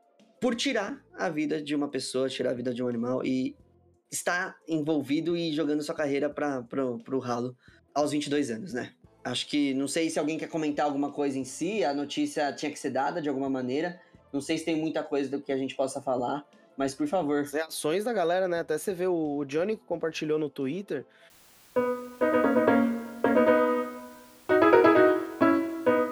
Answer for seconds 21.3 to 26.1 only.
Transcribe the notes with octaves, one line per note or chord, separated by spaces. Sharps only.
B3
B3 D#4
B3 D#4
A#3 C#4
B3 D#4
A#3 C#4
A#3 C#4
B3 D#4
B3 D#4
D#4 F#4
E4 G#4
F#4 A#4
E4 G#4
D#4 F#4
C#4 E4
B3 D#4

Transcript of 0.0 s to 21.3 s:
por tirar a vida de uma pessoa, tirar a vida de um animal e está envolvido e jogando sua carreira para pro ralo aos 22 anos, né? Acho que não sei se alguém quer comentar alguma coisa em si, a notícia tinha que ser dada de alguma maneira. Não sei se tem muita coisa do que a gente possa falar, mas por favor. As reações da galera, né? Até você vê o Johnny compartilhou no Twitter